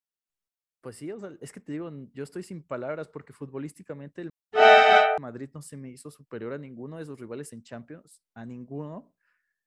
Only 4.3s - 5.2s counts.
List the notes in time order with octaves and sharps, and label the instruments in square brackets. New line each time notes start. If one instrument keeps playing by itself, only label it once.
[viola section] A4 D#5 E5 F#5 G5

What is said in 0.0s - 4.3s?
pues sí, o sea, es que te digo, yo estoy sin palabras porque futbolísticamente el